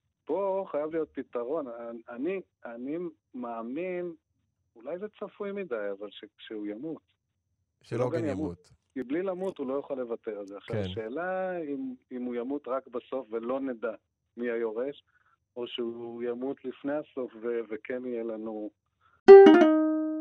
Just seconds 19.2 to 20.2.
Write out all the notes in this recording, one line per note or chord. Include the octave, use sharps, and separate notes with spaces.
G4
D#4
F4
D#4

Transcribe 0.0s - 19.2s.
פה חייב להיות פתרון. אני, אני מאמין, אולי זה צפוי מדי, אבל שכשהוא ימות. שלוגן לוגן ימות. כי בלי למות הוא לא יוכל לוותר על זה. עכשיו, כן. השאלה אם, אם הוא ימות רק בסוף ולא נדע מי היורש, או שהוא ימות לפני הסוף ו- וכן יהיה לנו...